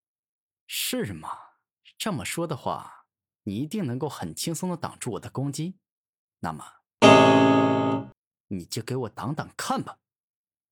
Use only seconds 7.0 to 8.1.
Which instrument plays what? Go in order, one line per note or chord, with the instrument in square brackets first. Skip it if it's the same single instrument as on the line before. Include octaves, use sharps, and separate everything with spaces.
[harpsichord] A1 C3 G#3 C#4 G#4 D#5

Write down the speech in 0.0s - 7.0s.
是吗？这么说的话，你一定能够很轻松的挡住我的攻击。那么，